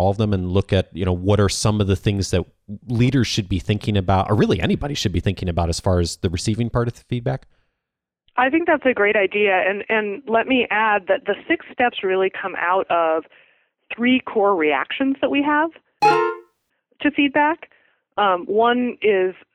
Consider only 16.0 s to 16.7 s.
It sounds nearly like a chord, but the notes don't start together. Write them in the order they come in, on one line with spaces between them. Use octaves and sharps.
G#5 A4 A#4 F4 A#5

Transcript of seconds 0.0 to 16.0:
all of them and look at, you know, what are some of the things that leaders should be thinking about or really anybody should be thinking about as far as the receiving part of the feedback? I think that's a great idea and and let me add that the six steps really come out of three core reactions that we have